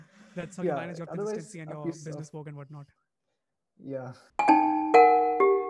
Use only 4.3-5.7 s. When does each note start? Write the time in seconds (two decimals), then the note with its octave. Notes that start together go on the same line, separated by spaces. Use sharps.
4.39 G#5
4.48 D#4 G5 A5
4.94 A#4 F#5 G#5
5.40 G4